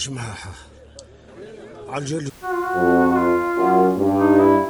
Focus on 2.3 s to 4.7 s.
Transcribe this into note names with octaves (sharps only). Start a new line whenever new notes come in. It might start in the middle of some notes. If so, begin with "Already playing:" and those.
F#4
F4
F#4
F2
F#4
F4
F#2
G2
D#4
E4